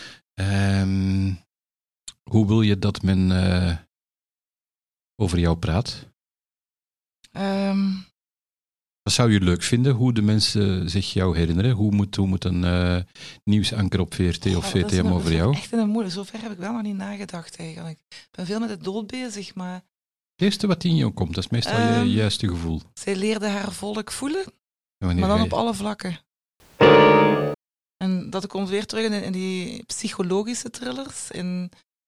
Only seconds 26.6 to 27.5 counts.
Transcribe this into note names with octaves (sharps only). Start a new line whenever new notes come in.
D2 D#3 G#3 A#4 C#5 D5